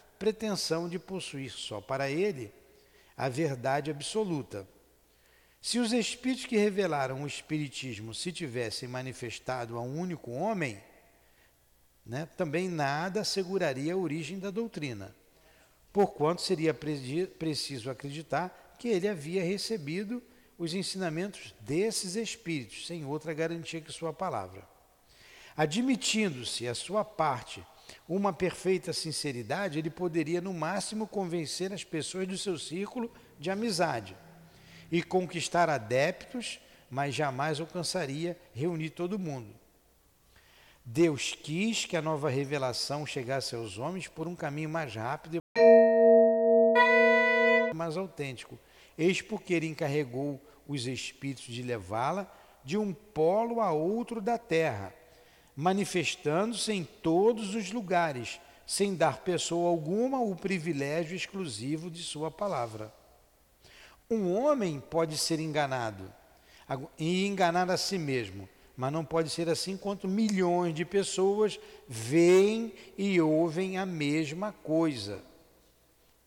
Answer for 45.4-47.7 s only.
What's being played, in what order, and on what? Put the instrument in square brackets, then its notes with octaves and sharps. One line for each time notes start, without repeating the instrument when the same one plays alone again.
[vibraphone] A#3 A#4 E5
[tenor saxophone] B4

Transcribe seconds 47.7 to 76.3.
mais autêntico. Eis porque ele encarregou os espíritos de levá-la de um polo a outro da terra, manifestando-se em todos os lugares, sem dar pessoa alguma o privilégio exclusivo de sua palavra. Um homem pode ser enganado e enganar a si mesmo. Mas não pode ser assim quanto milhões de pessoas veem e ouvem a mesma coisa.